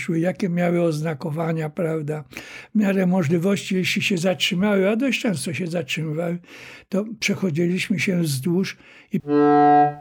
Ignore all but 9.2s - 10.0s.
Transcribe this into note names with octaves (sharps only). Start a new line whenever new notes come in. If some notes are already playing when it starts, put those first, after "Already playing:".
D3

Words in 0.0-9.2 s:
szły, jakie miały oznakowania, prawda. W miarę możliwości, jeśli się zatrzymały, a dość często się zatrzymywały, to przechodziliśmy się wzdłuż i